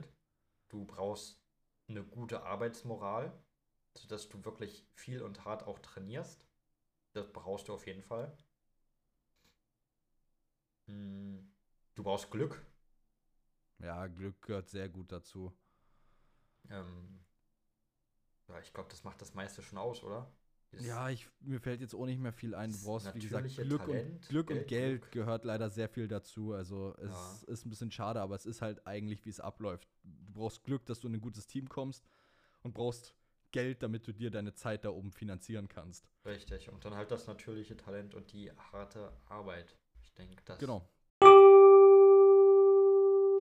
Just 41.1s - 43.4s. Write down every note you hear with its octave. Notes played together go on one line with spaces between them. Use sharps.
G4 D6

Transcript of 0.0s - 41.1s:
Geld. Du brauchst eine gute Arbeitsmoral, sodass du wirklich viel und hart auch trainierst. Das brauchst du auf jeden Fall. Mm, Du brauchst Glück. Ja, Glück gehört sehr gut dazu. Ähm, ja, ich glaube, das macht das meiste schon aus, oder? Dieses- Ja, ich, mir fällt jetzt auch nicht mehr viel ein. Du brauchst, wie gesagt, Glück und, Talent, Glück und Geld, Geld Glück. gehört leider sehr viel dazu. Also es Ja. ist ein bisschen schade, aber es ist halt eigentlich, wie es abläuft. Du brauchst Glück, dass du in ein gutes Team kommst und brauchst Geld, damit du dir deine Zeit da oben finanzieren kannst. Richtig. Und dann halt das natürliche Talent und die harte Arbeit. Ich denke, das Genau.